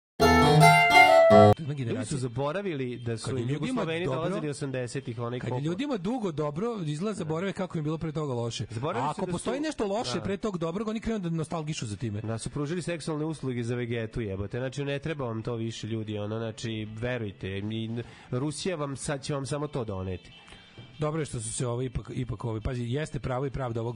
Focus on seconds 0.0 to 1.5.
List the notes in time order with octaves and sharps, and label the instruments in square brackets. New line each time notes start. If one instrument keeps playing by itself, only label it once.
[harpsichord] E2 F5 [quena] A4
[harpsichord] D3 D#3
[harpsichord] A4 G5 [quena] F5
[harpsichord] D4 F#4
[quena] E5
[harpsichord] G#2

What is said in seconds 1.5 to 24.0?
to je Ljudi generacija su zaboravili da su im Jugosloveni dobro- dolazili 80-ih, onaj Kad je ljudima dugo dobro, izgleda zaborave kako im bilo pre toga loše. Zaboravili A ako da postoji su- nešto loše Da. pre tog dobrog, oni krenu da nostalgišu za time. Da su pružili seksualne usluge za vegetu jebote. Znači ne treba vam to više ljudi, ono znači verujte, Rusija vam sad će vam samo to doneti. Dobro je što su se ovo ipak ipak ovo pazi jeste pravo i pravda ovog